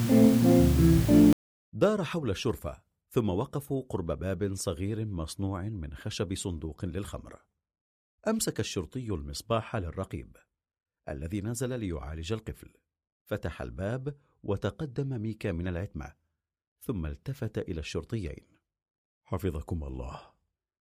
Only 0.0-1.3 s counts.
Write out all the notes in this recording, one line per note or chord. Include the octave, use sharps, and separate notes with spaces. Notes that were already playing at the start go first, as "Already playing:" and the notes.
Already playing: A#2
A3 C4
A#2
F3 C4 F4
D2
C3 E3
A1
F3 A3 D4